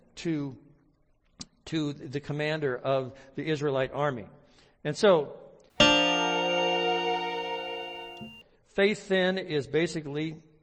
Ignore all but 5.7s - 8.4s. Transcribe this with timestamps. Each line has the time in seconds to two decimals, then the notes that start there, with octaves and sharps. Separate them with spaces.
5.80 F3 D4 A#4 F#5 F7